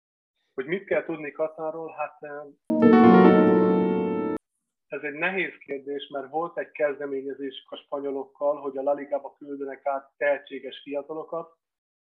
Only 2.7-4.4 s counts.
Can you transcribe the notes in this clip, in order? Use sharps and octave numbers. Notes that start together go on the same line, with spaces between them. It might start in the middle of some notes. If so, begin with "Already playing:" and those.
Already playing: A#3 D#4
A#3 A4
F#4
F#3 F4
A#4
D#4 A4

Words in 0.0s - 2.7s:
Hogy mit kell tudni Katarról? Hát